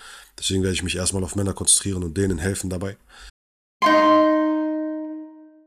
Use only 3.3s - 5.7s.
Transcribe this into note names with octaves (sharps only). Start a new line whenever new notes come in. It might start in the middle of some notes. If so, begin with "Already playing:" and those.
D#4 F4 C6